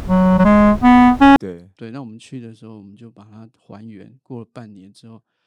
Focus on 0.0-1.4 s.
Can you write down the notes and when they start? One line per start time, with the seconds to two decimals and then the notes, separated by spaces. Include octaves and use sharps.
0.07 F#3
0.39 F#3
0.45 G#3
0.83 B3
1.21 C#4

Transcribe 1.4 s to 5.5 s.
对对，那我们去的时候，我们就把它还原。过了半年之后，